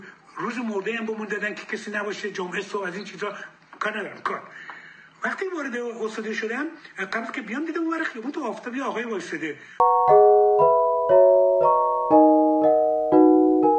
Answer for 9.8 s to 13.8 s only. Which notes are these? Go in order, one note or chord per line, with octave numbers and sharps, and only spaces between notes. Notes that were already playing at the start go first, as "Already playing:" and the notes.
Already playing: B4 F#5 A#5 C#6
G#4 D#5 F#5
B4 E5 B5
F#4 C#5 E5 A#5
B4 D#5 A#5 C#6
D#4 A#4 D#5 G#5
A#4 D#5 F#5
D#4 F#4 B4 F#5
A#4 G#5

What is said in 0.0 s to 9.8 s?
روز مرده هم بمون دادن که کسی نباشه جمعه صبح از این چیزا کار ندارم. کار. وقتی وارد استاده شدم قبل که بیام دیدم اون خیابون تو آفتابی آقای وایساده.